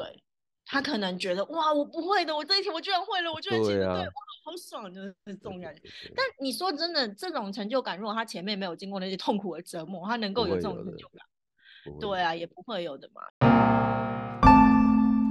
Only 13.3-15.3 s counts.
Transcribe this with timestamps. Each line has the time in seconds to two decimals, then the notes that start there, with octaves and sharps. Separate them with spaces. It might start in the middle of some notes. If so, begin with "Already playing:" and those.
13.41 C2 A#2
14.43 A3 C4 A5 D6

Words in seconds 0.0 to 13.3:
对，他可能觉得哇，我不会的，我这一题我居然会了，我居然记得对，哇，好爽，就是这种感觉。但你说真的，这种成就感，如果他前面没有经过那些痛苦的折磨，他能够有这种成就感？对啊，也不会有的嘛。